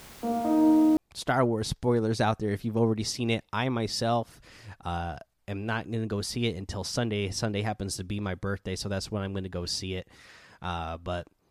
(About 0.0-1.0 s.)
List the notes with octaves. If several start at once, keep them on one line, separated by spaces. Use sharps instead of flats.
A#3
D#4